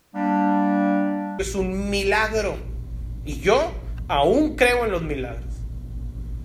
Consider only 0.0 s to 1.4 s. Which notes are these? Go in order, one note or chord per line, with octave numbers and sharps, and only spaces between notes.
G3 A#3 D4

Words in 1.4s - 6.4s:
es un milagro. Y yo aún creo en los milagros.